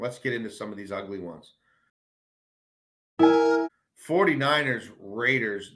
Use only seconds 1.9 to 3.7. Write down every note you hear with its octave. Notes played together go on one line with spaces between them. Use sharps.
E4 A#4 G#5